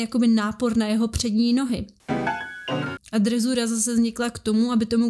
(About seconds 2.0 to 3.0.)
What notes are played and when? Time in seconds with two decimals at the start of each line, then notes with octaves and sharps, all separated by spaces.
2.09 C#2 E3 G3 G#3 B3 G5
2.27 F5 G#5 A5 F#6 G#6 C#7
2.41 G#6
2.68 B2 D3 F#3 C#4 C5 F7
2.82 F#2 F6